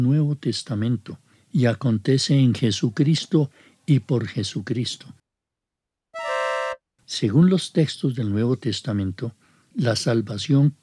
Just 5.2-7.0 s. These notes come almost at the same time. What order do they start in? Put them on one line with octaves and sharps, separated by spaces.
E5 A#5 D5 C5